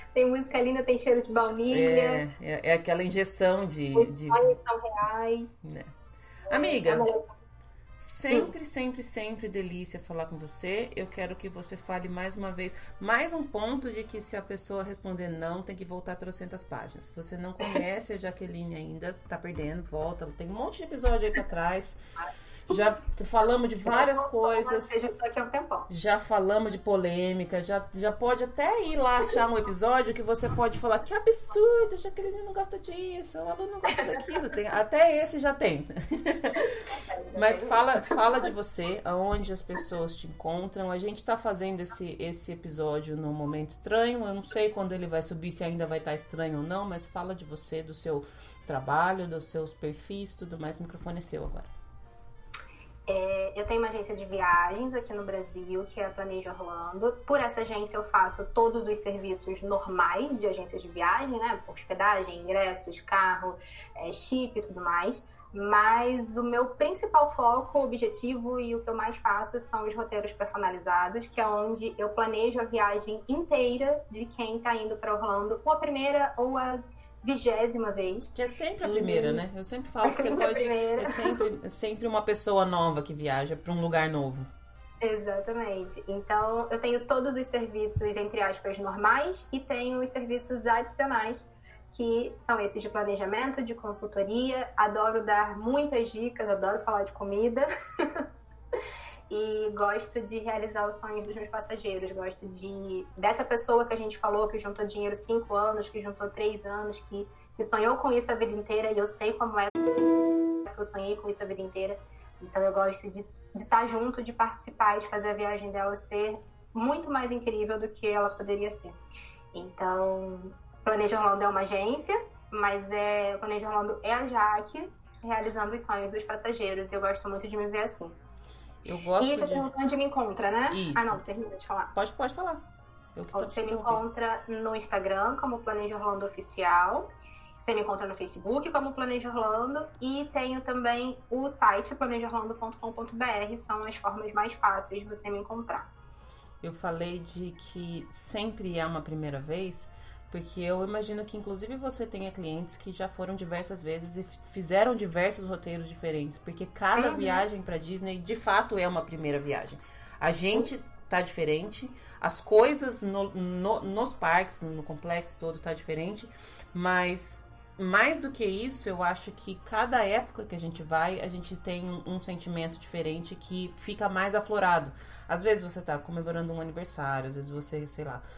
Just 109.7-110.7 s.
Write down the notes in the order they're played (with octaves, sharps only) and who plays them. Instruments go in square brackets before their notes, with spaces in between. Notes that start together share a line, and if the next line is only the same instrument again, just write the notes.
[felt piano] E4
B4
E4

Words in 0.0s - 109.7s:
tem música linda, tem cheiro de baunilha. É, é, é aquela injeção de. De... reais. É. Amiga. Sempre, sempre, sempre delícia falar com você. Eu quero que você fale mais uma vez, mais um ponto de que se a pessoa responder não, tem que voltar trocentas páginas. Se você não conhece a Jaqueline ainda, tá perdendo, volta. Tem um monte de episódio aí pra trás. Já falamos de várias coisas. Daqui a um tempão. Já falamos de polêmica. Já, já pode até ir lá achar um episódio que você pode falar que absurdo, já que ele não gosta disso, o aluno não gosta daquilo. Tem, até esse já tem. Mas fala, fala de você, aonde as pessoas te encontram. A gente tá fazendo esse, esse episódio num momento estranho. Eu não sei quando ele vai subir, se ainda vai estar tá estranho ou não, mas fala de você, do seu trabalho, dos seus perfis, tudo mais. O microfone é seu agora. É, eu tenho uma agência de viagens aqui no Brasil, que é a Planeja Orlando. Por essa agência eu faço todos os serviços normais de agência de viagem, né? Hospedagem, ingressos, carro, é, chip e tudo mais. Mas o meu principal foco, objetivo e o que eu mais faço são os roteiros personalizados, que é onde eu planejo a viagem inteira de quem está indo para Orlando, ou a primeira ou a vigésima vez. Que é sempre a primeira, né? Eu sempre falo é que você pode. É sempre, é sempre uma pessoa nova que viaja para um lugar novo. Exatamente. Então, eu tenho todos os serviços, entre aspas, normais e tenho os serviços adicionais, que são esses de planejamento, de consultoria. Adoro dar muitas dicas, adoro falar de comida. e gosto de realizar os sonhos dos meus passageiros. Gosto de dessa pessoa que a gente falou que juntou dinheiro cinco anos, que juntou três anos, que, que sonhou com isso a vida inteira e eu sei como é